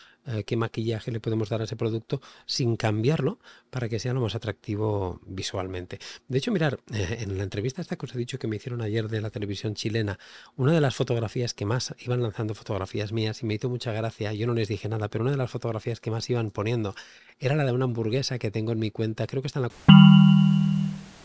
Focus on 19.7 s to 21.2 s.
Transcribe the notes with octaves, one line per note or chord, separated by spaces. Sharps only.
D#3 G3 F7 F#7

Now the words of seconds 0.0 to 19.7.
eh, qué maquillaje le podemos dar a ese producto sin cambiarlo para que sea lo más atractivo visualmente. De hecho, mirar, eh, en la entrevista esta que os he dicho que me hicieron ayer de la televisión chilena, una de las fotografías que más iban lanzando fotografías mías y me hizo mucha gracia, yo no les dije nada, pero una de las fotografías que más iban poniendo era la de una hamburguesa que tengo en mi cuenta, creo que está en la